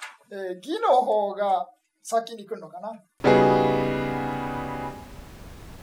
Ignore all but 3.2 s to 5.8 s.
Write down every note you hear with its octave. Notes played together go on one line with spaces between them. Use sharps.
C#3 G3 B3 D#4 F#4 G#4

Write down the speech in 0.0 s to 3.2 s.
えー、義の方が先に来るのかな。